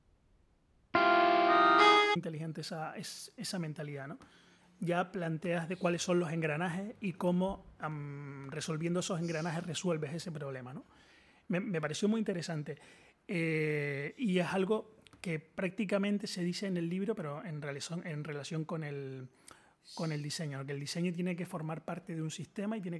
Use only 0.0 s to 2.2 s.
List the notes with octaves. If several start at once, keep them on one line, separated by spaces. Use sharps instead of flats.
E4 F4 G4
D#4
G#4